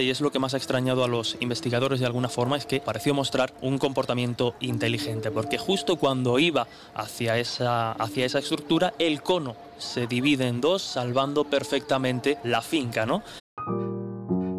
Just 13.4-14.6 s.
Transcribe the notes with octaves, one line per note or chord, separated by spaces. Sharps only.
D#6
A#2 G3 D6
F#2 F#3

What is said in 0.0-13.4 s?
y es lo que más ha extrañado a los investigadores de alguna forma, es que pareció mostrar un comportamiento inteligente, porque justo cuando iba hacia esa, hacia esa estructura, el cono se divide en dos, salvando perfectamente la finca, ¿no?